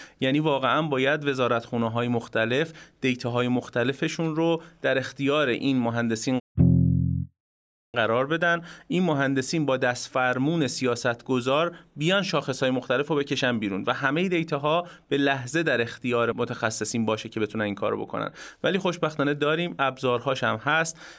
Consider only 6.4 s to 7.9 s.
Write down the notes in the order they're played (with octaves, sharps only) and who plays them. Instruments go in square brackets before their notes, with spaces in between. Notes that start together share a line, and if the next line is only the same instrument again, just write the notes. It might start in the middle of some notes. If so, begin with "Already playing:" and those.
[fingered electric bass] F2 C3 F3 C4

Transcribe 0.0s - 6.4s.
یعنی واقعا باید وزارت خونه های مختلف data های مختلفشون رو در اختیار این مهندسین